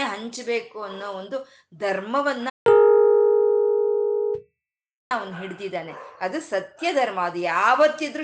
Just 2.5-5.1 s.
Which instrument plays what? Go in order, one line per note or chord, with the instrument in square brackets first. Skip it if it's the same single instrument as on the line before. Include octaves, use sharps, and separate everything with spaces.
[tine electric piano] G#4 A#4